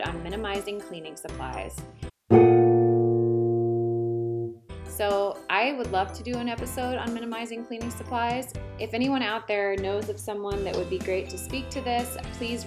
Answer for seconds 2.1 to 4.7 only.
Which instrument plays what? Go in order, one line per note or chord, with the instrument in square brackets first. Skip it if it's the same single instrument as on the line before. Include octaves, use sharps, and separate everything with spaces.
[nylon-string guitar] A#2 F4 G#4 A4 F#5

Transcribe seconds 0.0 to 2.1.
on minimizing cleaning supplies.